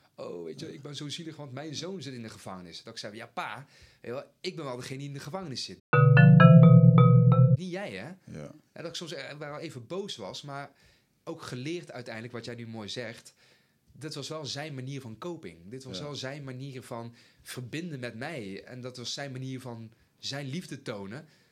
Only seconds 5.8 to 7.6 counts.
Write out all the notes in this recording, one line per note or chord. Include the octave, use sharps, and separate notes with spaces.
B2 D3
D3 F3
C3 E3
B2
B2
C3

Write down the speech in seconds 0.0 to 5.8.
Oh, weet je, ik ben zo zielig, want mijn zoon zit in de gevangenis. Dat ik zei, ja pa, ik ben wel degene die in de gevangenis zit.